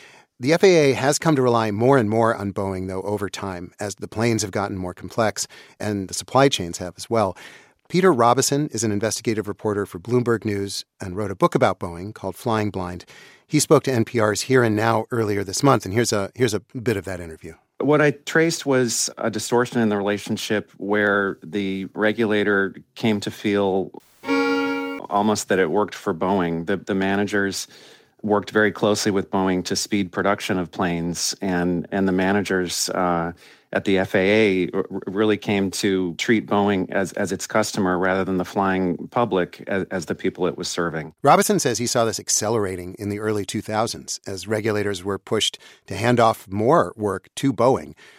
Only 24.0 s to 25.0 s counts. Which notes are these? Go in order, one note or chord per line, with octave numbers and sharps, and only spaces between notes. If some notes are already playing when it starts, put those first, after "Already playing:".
C#4 A#4